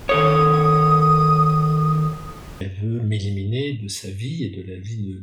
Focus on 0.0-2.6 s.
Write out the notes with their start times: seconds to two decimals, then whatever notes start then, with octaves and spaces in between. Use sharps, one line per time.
0.09 D#3 A4 C#5 D#6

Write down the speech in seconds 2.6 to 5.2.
elle veut m'éliminer de sa vie et de la vie